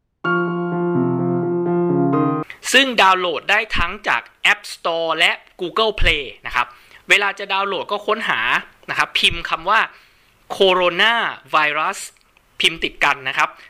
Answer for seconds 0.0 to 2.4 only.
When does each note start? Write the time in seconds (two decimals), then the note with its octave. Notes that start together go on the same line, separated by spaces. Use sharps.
0.24 F3 C#6 F6
0.48 F3
0.72 F3
0.95 C3
1.19 F3
1.43 F3
1.66 F3
1.89 C#3
2.13 D#3 C6 D#6